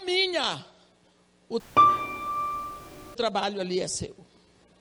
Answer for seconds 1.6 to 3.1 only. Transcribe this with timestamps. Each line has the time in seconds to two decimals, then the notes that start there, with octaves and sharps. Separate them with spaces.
1.77 D6